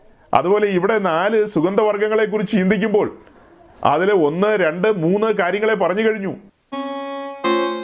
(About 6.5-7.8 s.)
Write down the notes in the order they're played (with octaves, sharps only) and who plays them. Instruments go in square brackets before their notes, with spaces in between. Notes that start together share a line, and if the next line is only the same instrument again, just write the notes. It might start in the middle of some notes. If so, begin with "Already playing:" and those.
[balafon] C4 [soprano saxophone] C#4
[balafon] A3 F4 [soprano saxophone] C#4 [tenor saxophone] C5